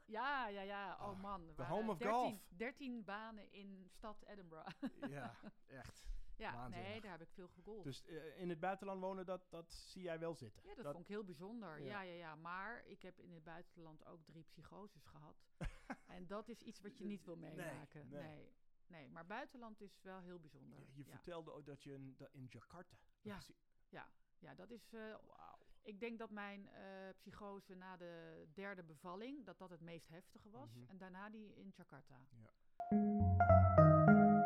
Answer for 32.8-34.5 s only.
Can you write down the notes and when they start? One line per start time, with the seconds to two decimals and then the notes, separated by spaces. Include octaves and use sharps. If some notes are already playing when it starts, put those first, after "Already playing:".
Already playing: F5
32.92 G#3
33.20 F#2
33.40 F5
33.49 F#2 E5
33.78 D#3 D#5
34.08 G#3 F5